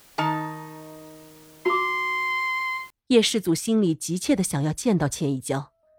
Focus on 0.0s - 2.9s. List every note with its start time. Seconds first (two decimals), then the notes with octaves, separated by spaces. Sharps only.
0.18 D#3 D#4 A5
1.66 F#4 C6 D6